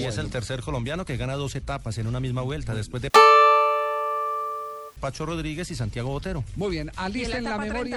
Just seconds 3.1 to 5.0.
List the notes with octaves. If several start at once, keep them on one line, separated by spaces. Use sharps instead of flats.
A4 D5